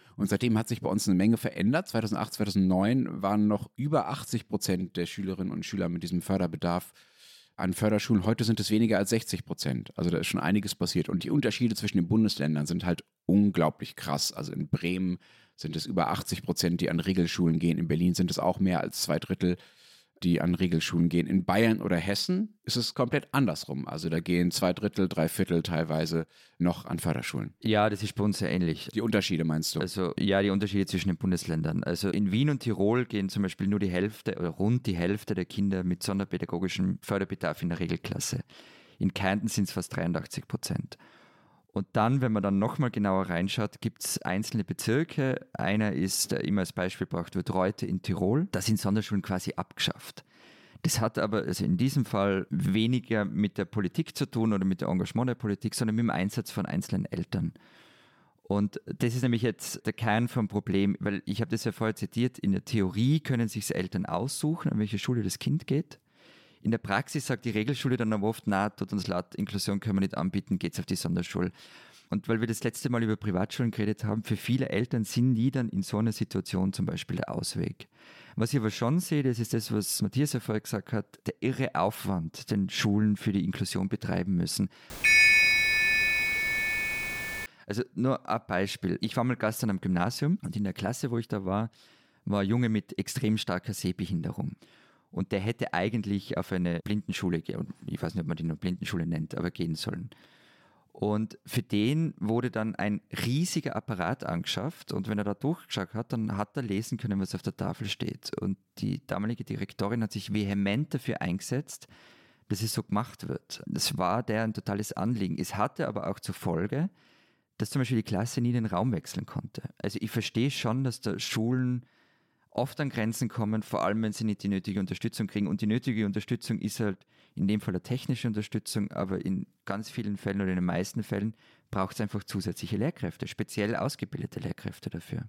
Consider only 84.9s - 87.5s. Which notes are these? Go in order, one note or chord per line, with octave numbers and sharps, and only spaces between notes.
A6 C#7 D#7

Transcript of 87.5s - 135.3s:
Also nur ein Beispiel. Ich war mal gestern am Gymnasium und in der Klasse, wo ich da war, war ein Junge mit extrem starker Sehbehinderung. Und der hätte eigentlich auf eine Blindenschule gehen, ich weiß nicht, ob man die nur Blindenschule nennt, aber gehen sollen. Und für den wurde dann ein riesiger Apparat angeschafft und wenn er da durchgeschaut hat, dann hat er lesen können, was auf der Tafel steht. Und die damalige Direktorin hat sich vehement dafür eingesetzt, dass es so gemacht wird. Das war der ein totales Anliegen. Es hatte aber auch zur Folge, dass zum Beispiel die Klasse nie den Raum wechseln konnte. Also ich verstehe schon, dass da Schulen oft an Grenzen kommen, vor allem wenn sie nicht die nötige Unterstützung kriegen. Und die nötige Unterstützung ist halt in dem Fall eine technische Unterstützung, aber in ganz vielen Fällen oder in den meisten Fällen braucht es einfach zusätzliche Lehrkräfte, speziell ausgebildete Lehrkräfte dafür.